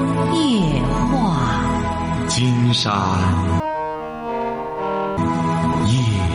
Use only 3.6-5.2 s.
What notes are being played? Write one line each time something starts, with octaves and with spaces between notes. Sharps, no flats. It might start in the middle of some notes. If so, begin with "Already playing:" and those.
Already playing: D#4
D#3
A#3
C3
D#3
G3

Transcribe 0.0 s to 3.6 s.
夜话，金山